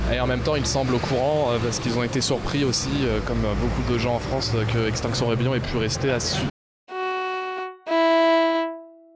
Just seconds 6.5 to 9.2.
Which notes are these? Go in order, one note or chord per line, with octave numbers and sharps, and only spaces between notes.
F#4
E4